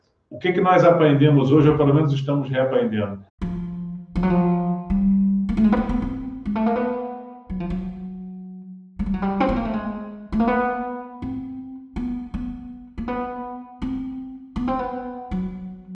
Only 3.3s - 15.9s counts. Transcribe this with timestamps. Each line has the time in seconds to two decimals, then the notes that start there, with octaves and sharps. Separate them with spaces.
3.42 F3
4.16 F3
4.23 F#3
4.30 F3
4.90 G3
5.49 A#3
5.57 A3
5.64 G#3
5.72 B3
5.77 A#3
5.89 B3
6.02 C4
6.45 G#3
6.55 A3
6.66 A#3
6.75 B3
7.50 F#3
7.60 F3
7.70 F#3
8.99 G#3
9.06 G3
9.14 F#3
9.22 G3
9.40 C4
9.49 B3
9.56 A#3
9.65 A3
9.73 G#3
10.32 A3
10.40 A#3
10.47 B3
11.22 C4
11.96 B3
12.34 B3
12.98 A#3
13.08 B3
13.82 C4
14.56 B3
14.68 C4
14.79 B3
15.31 F#3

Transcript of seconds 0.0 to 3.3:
o que, que nós aprendemos hoje, ou pelo menos estamos reaprendendo?